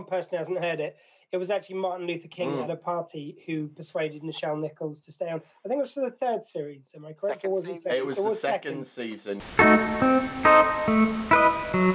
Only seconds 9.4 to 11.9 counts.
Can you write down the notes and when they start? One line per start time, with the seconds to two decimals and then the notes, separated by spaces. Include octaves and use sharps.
9.59 A3 D#4 F#4 A4
10.02 C4
10.45 D#4 A4 C5 D#5
10.88 A3
11.31 E4 B4 D#5
11.74 F#3